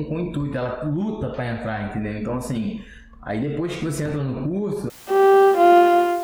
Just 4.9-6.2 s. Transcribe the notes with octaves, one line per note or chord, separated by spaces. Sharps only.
G4
F4